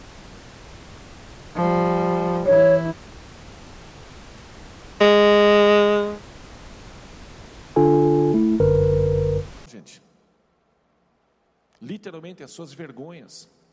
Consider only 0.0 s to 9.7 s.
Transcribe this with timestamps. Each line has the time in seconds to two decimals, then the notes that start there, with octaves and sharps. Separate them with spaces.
1.55 F3 G3
2.46 E3 E4 C#5
5.01 G#3
7.76 D3 D4 F4 A4 G#5
8.34 A3 E4
8.60 G1 F#2 D3 A#4 B4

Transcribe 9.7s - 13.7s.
gente. Literalmente, as suas vergonhas,